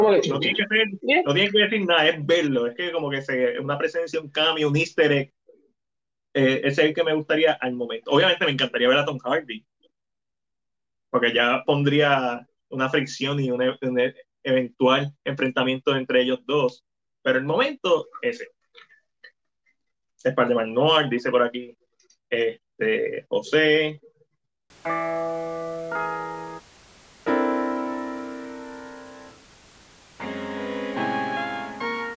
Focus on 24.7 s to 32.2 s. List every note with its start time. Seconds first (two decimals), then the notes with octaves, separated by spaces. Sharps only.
24.85 E3 D5
25.91 G#4 A#4
27.26 C4 D4 E4 A4 A#4
30.20 F#2 G#3 C4 C#4 C7
30.56 B4
30.97 A2 C3 E3 G4 G#5
31.36 F5
31.81 D#2 A#4 C#6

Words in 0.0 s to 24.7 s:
No tiene, que ser, no tiene que decir nada, es verlo. Es que como que se, una presencia, un cambio, un easter egg. Eh, ese es el que me gustaría al momento. Obviamente me encantaría ver a Tom Hardy. Porque ya pondría una fricción y un, un eventual enfrentamiento entre ellos dos. Pero el momento, ese. Spider-Man Noir, dice por aquí. Eh, de José,